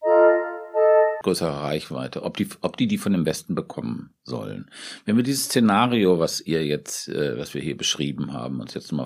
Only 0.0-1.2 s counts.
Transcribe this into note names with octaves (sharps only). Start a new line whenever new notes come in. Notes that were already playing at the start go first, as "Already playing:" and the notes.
F4 A4 D#5 A#5
A4 D#5 A5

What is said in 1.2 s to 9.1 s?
größerer Reichweite, ob die, ob die die von dem Westen bekommen sollen. Wenn wir dieses Szenario, was ihr jetzt, äh, was wir hier beschrieben haben, uns jetzt mal